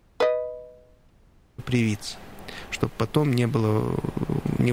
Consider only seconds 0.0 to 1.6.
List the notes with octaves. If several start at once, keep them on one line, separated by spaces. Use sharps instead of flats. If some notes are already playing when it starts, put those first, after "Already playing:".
B4 D#5